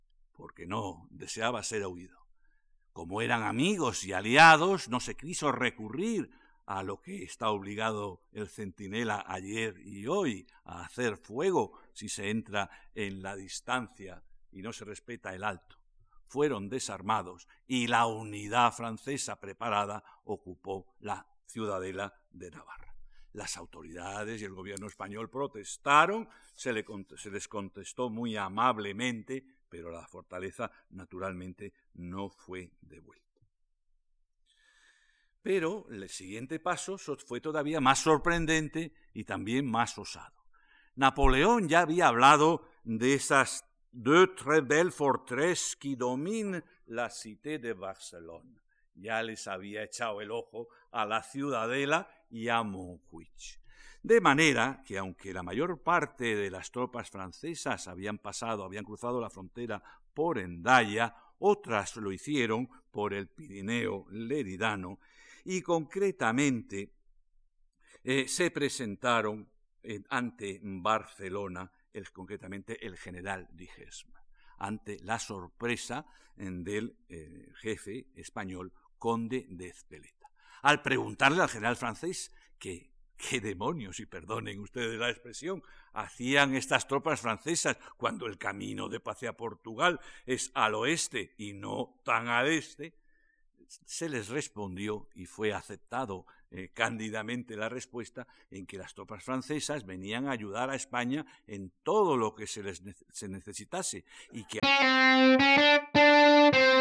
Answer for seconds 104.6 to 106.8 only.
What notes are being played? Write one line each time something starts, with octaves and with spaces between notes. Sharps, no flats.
C#4
C4
C#4
D4
D4
C4